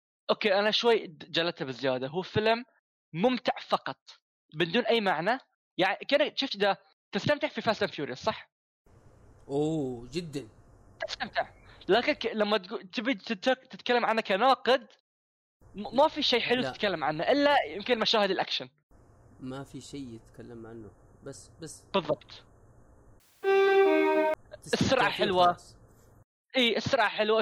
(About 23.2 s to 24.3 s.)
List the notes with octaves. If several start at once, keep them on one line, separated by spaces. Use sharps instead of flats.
G4
D#4